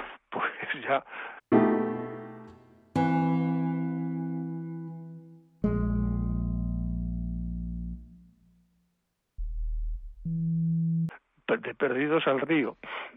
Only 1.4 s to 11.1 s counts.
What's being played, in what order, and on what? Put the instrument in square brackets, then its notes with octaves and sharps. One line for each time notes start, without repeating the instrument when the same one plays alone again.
[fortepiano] B2 A3 D#4 G4
[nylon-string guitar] E3 [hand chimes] C4
[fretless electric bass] A#1 G#3
[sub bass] D#1
E3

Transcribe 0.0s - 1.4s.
pues ya